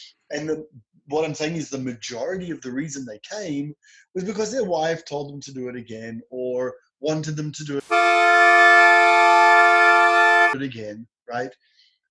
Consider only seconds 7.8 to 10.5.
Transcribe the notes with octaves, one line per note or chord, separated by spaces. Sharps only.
F4 A4 A5 D6 D#6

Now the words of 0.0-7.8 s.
And the, what I'm saying is the majority of the reason they came was because their wife told them to do it again or wanted them to do